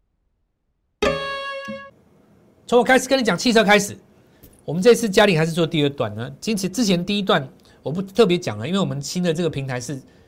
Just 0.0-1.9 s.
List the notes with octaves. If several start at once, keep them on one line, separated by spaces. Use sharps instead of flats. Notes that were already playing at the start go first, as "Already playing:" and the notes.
G#4 C#5 D5